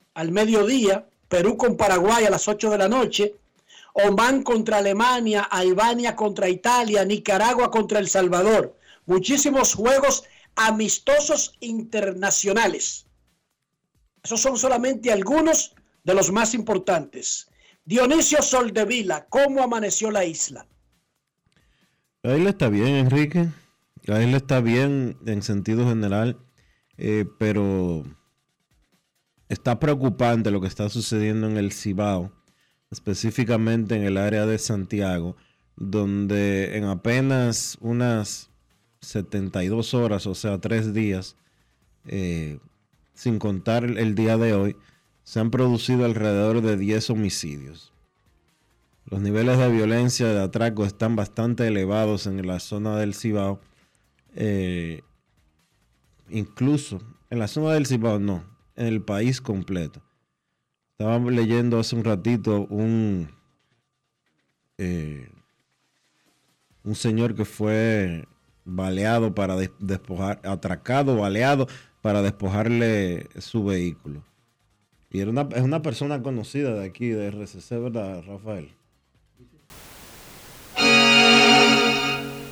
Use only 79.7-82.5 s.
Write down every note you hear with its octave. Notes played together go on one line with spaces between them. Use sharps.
C#3 A#3 A#4 F#5 D#6 F6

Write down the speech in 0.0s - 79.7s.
al mediodía. Perú con Paraguay a las 8 de la noche. Oman contra Alemania, Albania contra Italia, Nicaragua contra El Salvador. Muchísimos juegos amistosos internacionales. Esos son solamente algunos de los más importantes. Dionisio Soldevila, ¿cómo amaneció la isla? La isla está bien, Enrique. La isla está bien en sentido general, eh, pero está preocupante lo que está sucediendo en el Cibao, específicamente en el área de Santiago, donde en apenas unas 72 horas, o sea, tres días, eh, sin contar el día de hoy, se han producido alrededor de 10 homicidios. Los niveles de violencia de atraco están bastante elevados en la zona del Cibao. Eh, incluso en la zona del Cibao, no, en el país completo. Estábamos leyendo hace un ratito un, eh, un señor que fue baleado para despojar, atracado, baleado para despojarle su vehículo. Y era una, es una persona conocida de aquí, de RCC, ¿verdad, Rafael?